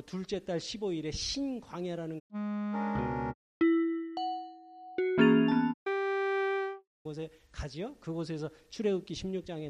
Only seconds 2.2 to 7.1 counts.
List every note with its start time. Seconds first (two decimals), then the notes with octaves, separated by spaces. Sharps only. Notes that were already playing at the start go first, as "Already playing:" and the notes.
2.33 G#3
2.73 C#4 D4 A#4
2.95 C#2 B2
3.61 E4
4.17 F#5
4.98 F#4
5.18 E3 A#3 C#4 G#4 A6 F7
5.48 B3 A5
5.87 G4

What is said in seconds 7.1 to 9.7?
곳에 가지요. 그곳에서 출애굽기 16장에